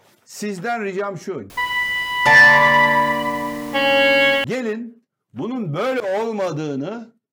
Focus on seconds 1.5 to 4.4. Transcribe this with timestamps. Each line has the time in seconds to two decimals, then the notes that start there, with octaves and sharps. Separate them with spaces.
1.58 B5
2.26 D3 A#3 A5
3.74 C#4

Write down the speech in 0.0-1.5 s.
Sizden ricam şu.